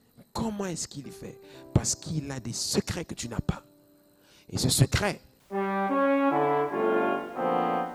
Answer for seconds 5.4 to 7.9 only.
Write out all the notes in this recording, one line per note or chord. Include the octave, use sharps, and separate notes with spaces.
G3
C#4
D3 E4
G1 G3 A3 C#4 F4
A#2 D3 F3 F#3 B3 C4